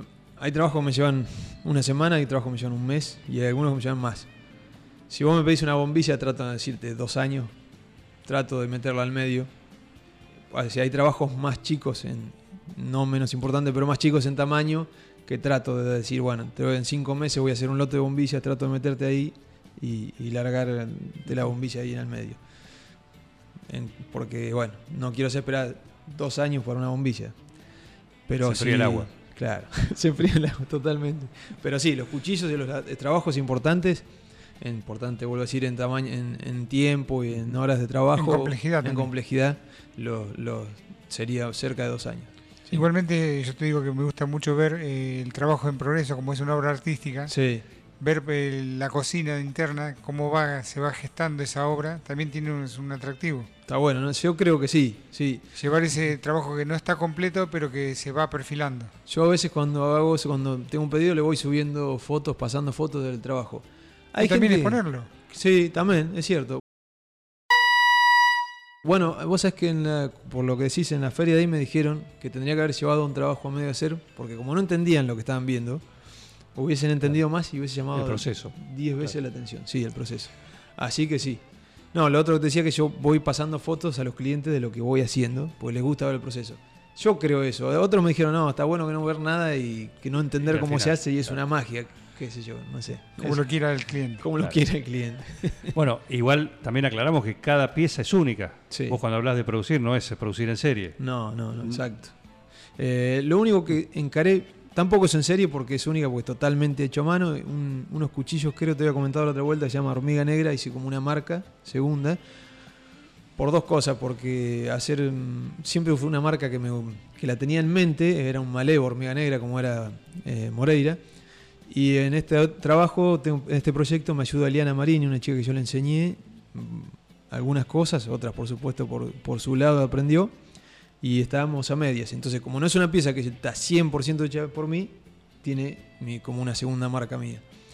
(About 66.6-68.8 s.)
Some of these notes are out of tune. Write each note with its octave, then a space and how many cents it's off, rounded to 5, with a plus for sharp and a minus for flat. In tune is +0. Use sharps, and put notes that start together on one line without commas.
B5 -30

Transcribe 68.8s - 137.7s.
Bueno, vos sabés que en la- por lo que decís en la feria de ahí me dijeron que tendría que haber llevado un trabajo a medio hacer, porque como no entendían lo que estaban viendo, hubiesen entendido más y hubiese llamado El proceso. 10 veces la atención. Sí, el proceso. Así que sí. No, lo otro que te decía que yo voy pasando fotos a los clientes de lo que voy haciendo, porque les gusta ver el proceso. Yo creo eso. Otros me dijeron, no, está bueno que no ver nada y que no entender Y cómo se hace y es claro. una magia, qué sé yo, no sé. Como lo quiera el cliente. como lo quiere el cliente. Bueno, igual también aclaramos que cada pieza es única. Sí. Vos cuando hablas de producir no es producir en serie. No, no, no, exacto. Eh, lo único que encaré, tampoco es en serie porque es única, porque es totalmente hecho a mano. Un- unos cuchillos, creo, te había comentado la otra vuelta, se llama Hormiga Negra, hice como una marca, segunda. Por dos cosas, porque hacer mm, siempre fue una marca que, me, que la tenía en mente, era un malevo Hormiga Negra como era eh, Moreira. Y en este trabajo, en este proyecto, me ayuda Eliana Marini, una chica que yo le enseñé mm, algunas cosas, otras por supuesto por, por su lado aprendió y estábamos a medias. Entonces, como no es una pieza que está 100% hecha por mí, tiene mi- como una segunda marca mía.